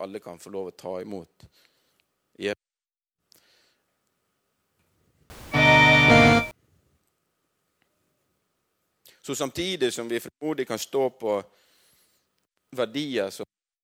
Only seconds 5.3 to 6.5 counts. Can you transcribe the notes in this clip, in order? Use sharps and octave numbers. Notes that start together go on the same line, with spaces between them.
D2 B2 D3 D#5 A#5 D6
G#1 A#3 F5